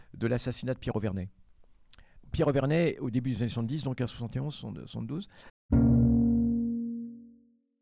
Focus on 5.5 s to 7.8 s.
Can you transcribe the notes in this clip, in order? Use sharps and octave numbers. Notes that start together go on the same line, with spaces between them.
C#2 B2 A#3 C#4